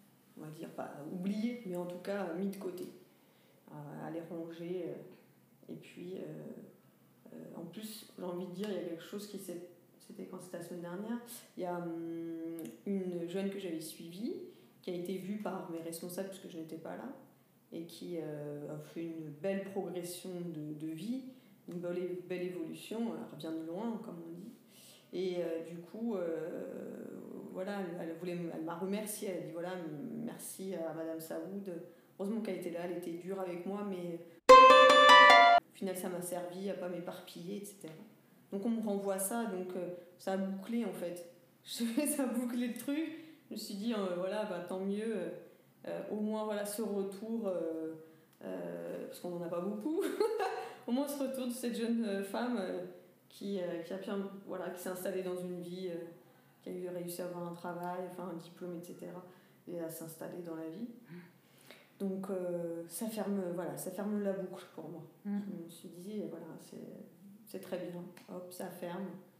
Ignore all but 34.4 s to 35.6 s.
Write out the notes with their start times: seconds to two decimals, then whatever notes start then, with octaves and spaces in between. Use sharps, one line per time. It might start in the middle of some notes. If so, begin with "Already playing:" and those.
34.49 C5
34.70 D5
34.90 D5
35.09 B5
35.30 F5